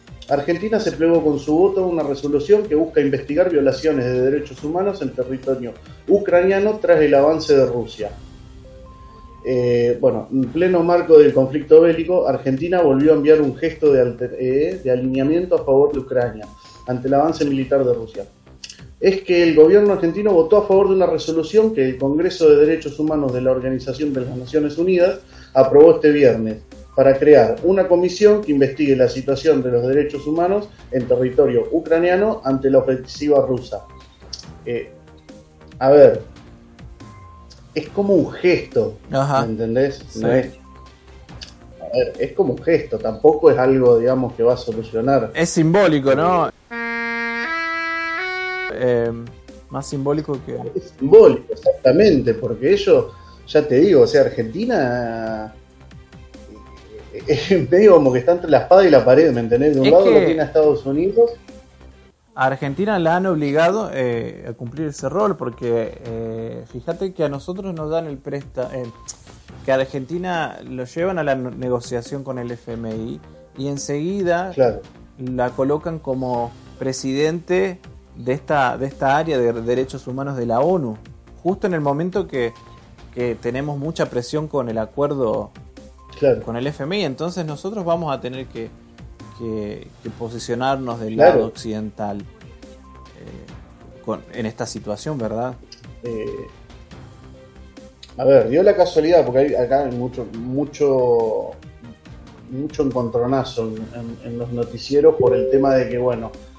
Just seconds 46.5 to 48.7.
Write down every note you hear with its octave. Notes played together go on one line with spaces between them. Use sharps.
A#3
E4
F#4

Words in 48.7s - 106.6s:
Eh, más simbólico que. Es simbólico, exactamente, porque ellos, ya te digo, o sea, Argentina eh, es medio como que está entre la espada y la pared, ¿me entendés? De un Es lado que- lo tiene a Estados Unidos, A Argentina la han obligado eh, a cumplir ese rol porque eh, fíjate que a nosotros nos dan el préstamo, que a Argentina lo llevan a la negociación con el FMI y enseguida claro, la colocan como presidente de esta, de esta área de derechos humanos de la ONU, justo en el momento que, que tenemos mucha presión con el acuerdo claro. con el FMI, entonces nosotros vamos a tener que, que- que posicionarnos del Claro. lado occidental eh, con- en esta situación, ¿verdad? Eh, a ver, dio la casualidad, porque hay, acá hay mucho, mucho, mucho encontronazo en, los noticieros por el tema de que, bueno,